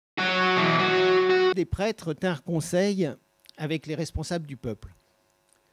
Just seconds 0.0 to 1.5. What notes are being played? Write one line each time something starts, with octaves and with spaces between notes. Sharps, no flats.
F#3 F#4
B2 E3
F#3 F#4
F#4